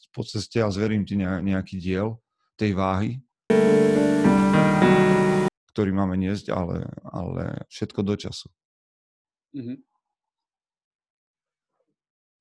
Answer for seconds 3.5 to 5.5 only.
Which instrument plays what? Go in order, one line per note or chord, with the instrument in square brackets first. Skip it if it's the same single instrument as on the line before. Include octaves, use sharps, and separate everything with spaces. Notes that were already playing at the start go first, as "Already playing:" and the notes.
Already playing: [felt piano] D3 G3 [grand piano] A3 A#3
[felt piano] D3
D4
[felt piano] C2 [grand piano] G3
[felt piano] A#2 [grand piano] D#3
[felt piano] C2 [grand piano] F#3
[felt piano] G3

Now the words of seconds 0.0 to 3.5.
ceste a zverím ti nejaký diel tej váhy,